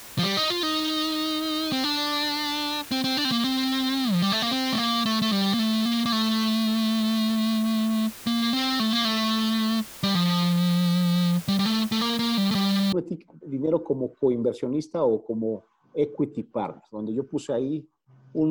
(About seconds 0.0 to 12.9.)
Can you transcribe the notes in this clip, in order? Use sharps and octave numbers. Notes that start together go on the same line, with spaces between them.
F3
G3
D#4
F4
D#4
C4
D4
C4
C4
D4
C4
A#3
C4
F3
G3
A3
A#3
C4
A3
A#3
A3
A3
G3
A#3
A3
A#3
A#3
A3
A#3
C4
A3
A#3
A3
G3
F3
G3
G3
A3
A3
A#3
A#3
G3
A3
G3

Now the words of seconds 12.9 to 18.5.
metí dinero como coinversionista o como equity partner, donde yo puse ahí un